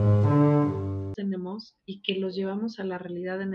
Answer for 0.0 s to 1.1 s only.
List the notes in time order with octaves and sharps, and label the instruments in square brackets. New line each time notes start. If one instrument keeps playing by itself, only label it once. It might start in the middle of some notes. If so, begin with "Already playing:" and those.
Already playing: [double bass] G#2
D3
G2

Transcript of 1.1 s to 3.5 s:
tenemos y que los llevamos a la realidad en